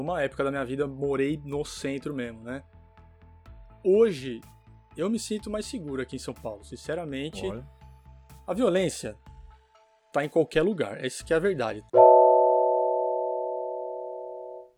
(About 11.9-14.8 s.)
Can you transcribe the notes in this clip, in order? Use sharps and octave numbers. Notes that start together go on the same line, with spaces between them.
F#4 B4 C#5 D#5 E5 A5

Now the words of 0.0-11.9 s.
uma época da minha vida morei no centro mesmo, né? Hoje eu me sinto mais seguro aqui em São Paulo, sinceramente. Olha. A violência tá em qualquer lugar, essa que é a verdade.